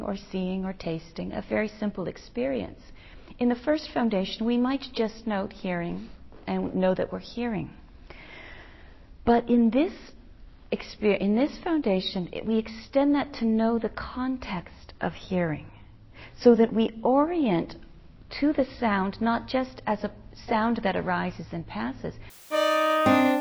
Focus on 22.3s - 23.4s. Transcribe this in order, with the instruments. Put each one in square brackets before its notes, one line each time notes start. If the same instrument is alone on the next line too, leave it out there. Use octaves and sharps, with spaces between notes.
[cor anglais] D#4 [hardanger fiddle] D5
[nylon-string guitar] C4 [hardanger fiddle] D4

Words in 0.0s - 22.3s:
or seeing or tasting, a very simple experience, in the first foundation, we might just note hearing and know that we're hearing. But in this experience, in this foundation, it, we extend that to know the context of hearing so that we orient to the sound not just as a sound that arises and passes,